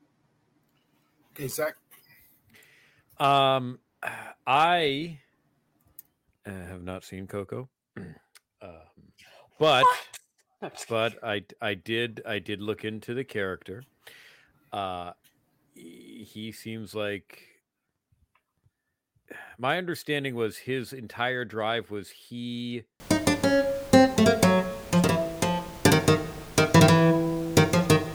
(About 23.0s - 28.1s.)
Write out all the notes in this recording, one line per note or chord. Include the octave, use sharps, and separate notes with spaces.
D#4
D4
C#4
C4
A3
A#3
F#3
F3
D#3
E3
F3
D3
D#3
D#3
D#3
E3
D#3
E3
D#3
F3
D#3